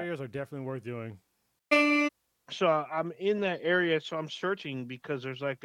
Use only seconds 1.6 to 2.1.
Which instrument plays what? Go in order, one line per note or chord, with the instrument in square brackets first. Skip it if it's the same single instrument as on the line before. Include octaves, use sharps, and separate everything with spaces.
[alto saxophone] D4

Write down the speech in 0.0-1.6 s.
areas are definitely worth doing.